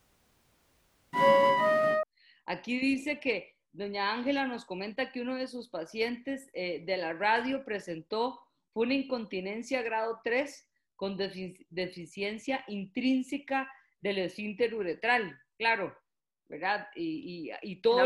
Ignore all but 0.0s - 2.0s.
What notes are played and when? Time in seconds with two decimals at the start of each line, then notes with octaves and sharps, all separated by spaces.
1.16 C#5 B5
1.60 D#5